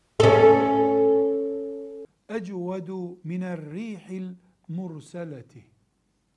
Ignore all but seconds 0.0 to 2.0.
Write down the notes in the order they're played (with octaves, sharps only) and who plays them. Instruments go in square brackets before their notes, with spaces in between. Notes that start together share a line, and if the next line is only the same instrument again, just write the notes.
[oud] C#4 A4